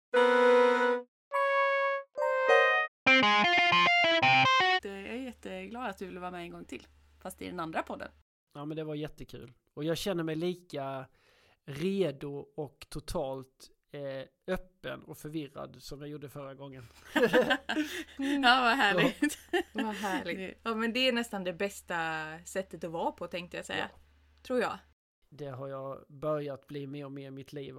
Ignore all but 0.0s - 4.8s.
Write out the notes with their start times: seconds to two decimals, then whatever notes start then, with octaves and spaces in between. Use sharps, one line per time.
0.14 B3 C4 A#4 B4
1.34 C#5 B5 C#6 C#7
2.18 C5 D5 A#5
2.49 A#4 C#5 D#5 F#5
3.07 C4
3.23 G#3
3.44 F4
3.59 F4
3.72 F3
3.87 F5
4.04 E4
4.23 C3
4.45 C5
4.60 F#4